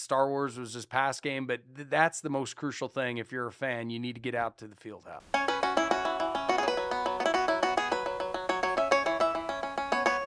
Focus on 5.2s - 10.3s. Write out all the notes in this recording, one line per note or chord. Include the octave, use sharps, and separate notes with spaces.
C#4 C#5
C#4 B4
C#4 F#4
E3 E4
C#4 F#4
E3
E3
C#4
B3 F#4
G#4
F#3 B4
F#3
B3
F#3
B3
E4
B3 F#4
F#3 E4
B3 F#4
B3 G#4
F#3 B4
F#3
F#3
F#3
F#3 C#5
F#3 C#5
C#4 E5
C#4 C#5
E3 C#5
E3 E5
E3
C#4
C#4
C#4
B3 C#5
B3 C#5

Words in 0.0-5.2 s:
Star Wars was this past game, but th- that's the most crucial thing. If you're a fan, you need to get out to the field house.